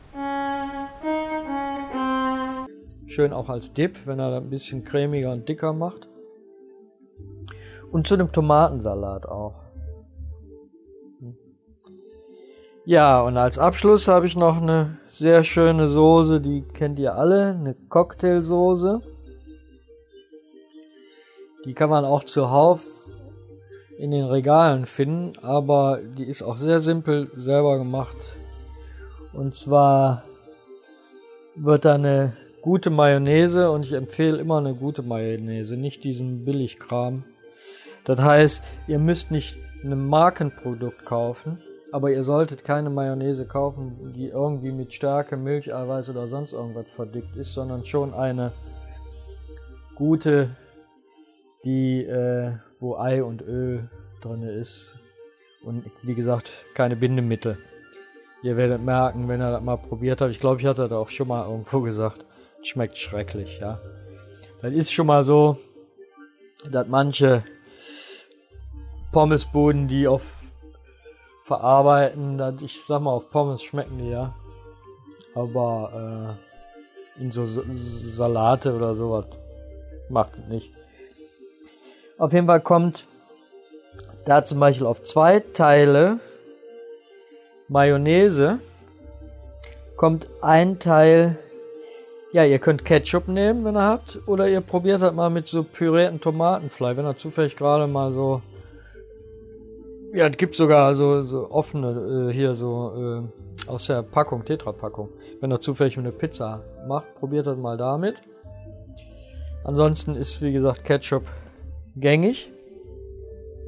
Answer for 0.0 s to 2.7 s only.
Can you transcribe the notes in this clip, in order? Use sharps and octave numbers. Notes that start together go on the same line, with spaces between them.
C#4
D#4
C#4
C4